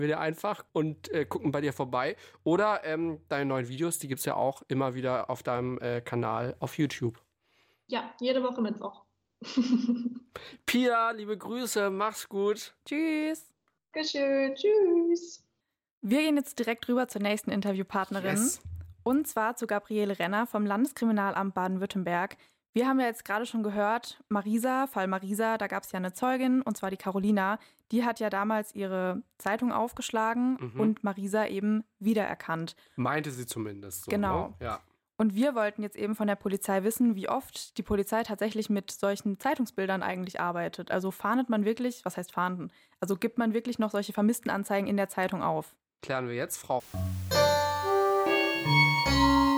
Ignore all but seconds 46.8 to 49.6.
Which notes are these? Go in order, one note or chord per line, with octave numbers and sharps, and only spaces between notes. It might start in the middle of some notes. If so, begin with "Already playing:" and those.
F#2
D4 C5
G4
E4 C#5
D3 A#5 C#6 C#7
C2 C#4 C6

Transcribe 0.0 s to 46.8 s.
wir dir einfach und äh, gucken bei dir vorbei. Oder ähm, deine neuen Videos, die gibt es ja auch immer wieder auf deinem äh, Kanal auf YouTube. Ja, jede Woche Mittwoch. Pia, liebe Grüße, mach's gut. Tschüss. Dankeschön. Tschüss. Wir gehen jetzt direkt rüber zur nächsten Interviewpartnerin. Yes. Und zwar zu Gabriele Renner vom Landeskriminalamt Baden-Württemberg. Wir haben ja jetzt gerade schon gehört, Marisa, Fall Marisa, da gab es ja eine Zeugin, und zwar die Carolina. Die hat ja damals ihre Zeitung aufgeschlagen mhm. und Marisa eben wiedererkannt. Meinte sie zumindest. So, genau. Ne? Ja. Und wir wollten jetzt eben von der Polizei wissen, wie oft die Polizei tatsächlich mit solchen Zeitungsbildern eigentlich arbeitet. Also fahndet man wirklich, was heißt fahnden? Also gibt man wirklich noch solche vermissten Anzeigen in der Zeitung auf? Klären wir jetzt. Frau